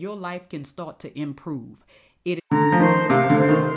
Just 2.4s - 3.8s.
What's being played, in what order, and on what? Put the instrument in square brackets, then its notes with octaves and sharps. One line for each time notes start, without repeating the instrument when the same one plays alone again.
[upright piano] D3 [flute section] A#5
[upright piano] F3
[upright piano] D#3 [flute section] C5
[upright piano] C3 [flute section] F5
[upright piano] D3
[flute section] C5
[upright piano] D#3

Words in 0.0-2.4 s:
your life can start to improve. It